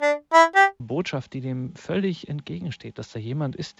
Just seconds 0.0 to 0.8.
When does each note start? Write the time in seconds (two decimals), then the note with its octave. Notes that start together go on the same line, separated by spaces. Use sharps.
0.02 D4
0.33 E4
0.55 G4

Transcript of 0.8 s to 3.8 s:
Botschaft, die dem völlig entgegensteht, dass da jemand ist,